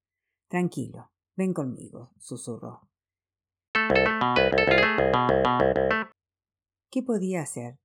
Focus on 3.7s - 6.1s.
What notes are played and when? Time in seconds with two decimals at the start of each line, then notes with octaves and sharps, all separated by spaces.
3.75 A3 A4
3.90 C2
3.95 A4
4.06 A3
4.21 B2
4.36 C2 B4
4.52 C2
4.58 A4
4.67 C2 F4
4.78 A3 G#4
4.98 C2
5.14 B2
5.29 C2
5.45 B2
5.60 C2
5.76 C2
5.91 A3